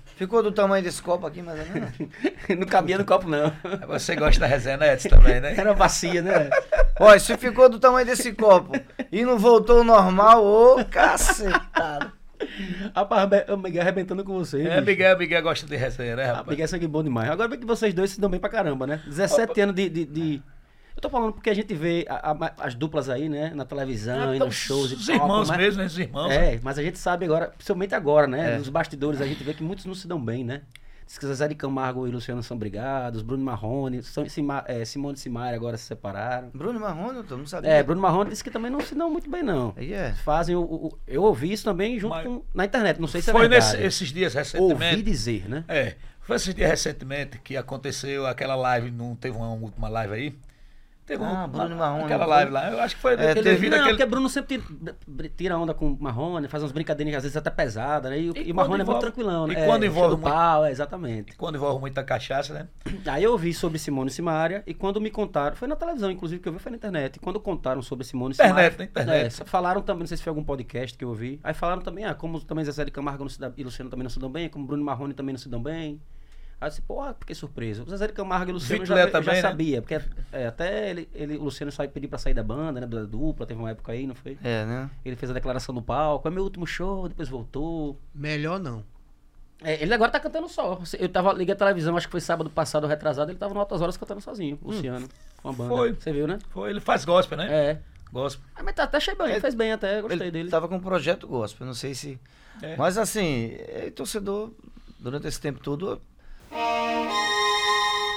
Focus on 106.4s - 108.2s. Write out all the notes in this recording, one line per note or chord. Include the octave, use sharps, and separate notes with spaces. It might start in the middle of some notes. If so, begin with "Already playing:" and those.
A#3 D#4
G#4 C6 A#6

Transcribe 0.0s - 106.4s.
Ficou do tamanho desse copo aqui, mas é não. não cabia no copo, não. Você gosta da resenha, Edson, também, né? Era bacia, né? Olha, se ficou do tamanho desse copo e não voltou ao normal, ô cacetado. Rapaz, o Miguel arrebentando com você. É, bicho. Miguel, Miguel gosta de resenha, né, Ah, rapaz? Miguel é sangue bom demais. Agora bem que vocês dois se dão bem pra caramba, né? 17 anos de, de, de- Eu tô falando porque a gente vê a- a- as duplas aí, né? Na televisão, e Então, nos shows e os tal, irmãos mas- mesmo, né? Os irmãos. né? É, mas a gente sabe agora, principalmente agora, né? É. Nos bastidores a gente vê que muitos não se dão bem, né? Diz que Zezé de Camargo e Luciano são brigados, Bruno Marrone, são, Sima, é, Simone e Simaria agora se separaram. Bruno Marrone, eu não sabia. É, Bruno Marrone disse que também não se dão muito bem, não. Aí é. Fazem o, o- Eu ouvi isso também junto Mas- com. Na internet, não sei se é Foi verdade. nesse- esses dias Ouvi recentemente. dizer, né? É, foi esses dias recentemente que aconteceu aquela live, não teve uma última live aí? Teve Ah, Bruno Marrone, aquela live lá. Eu acho que foi É, devido teve- Não, àquele. porque Bruno sempre tira, tira onda com o Marrone, faz umas brincadeirinhas às vezes até pesadas, né? E, o- E e Marrone é quando muito envolve- tranquilão, né? e quando é, envolve muito- pau, é, exatamente. Quando envolve muita cachaça, né? Aí eu ouvi sobre Simone e Simaria e quando me contaram, foi na televisão, inclusive, que eu vi foi na internet. E quando contaram sobre Simone e Internet, Simaria. né? Internet. é, falaram também, não sei se foi algum podcast que eu ouvi. Aí falaram também, ah, como também Zezé de Camargo não se dá, e Luciano também não se dão bem, como Bruno e Marrone também não se dão bem. Aí eu disse, porra, fiquei surpreso. O Zezé de Camargo e o Luciano Vitor já, também, já né? sabia, porque é, até ele, ele, o Luciano só pediu pra sair da banda, né? Da dupla, teve uma época aí, não foi? É, né? Ele fez a declaração no palco, é meu último show, depois voltou. Melhor não. É, ele agora tá cantando só. Eu tava, liguei a televisão, acho que foi sábado passado, retrasado, ele tava no Altas Horas cantando sozinho, Luciano, com a banda. Hum. Foi. Você viu, né? Foi, ele faz gospel, né? É. Gospel. Ah, mas tá, até achei bem, Ele- fez bem até, gostei Ele dele. tava com um projeto gospel, não sei se. É. Mas assim, é, torcedor, durante esse tempo todo,